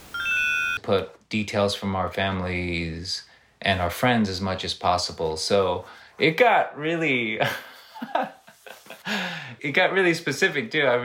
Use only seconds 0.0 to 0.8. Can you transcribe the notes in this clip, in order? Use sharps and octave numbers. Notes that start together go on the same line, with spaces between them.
F6
G6
E7
F#6
D#7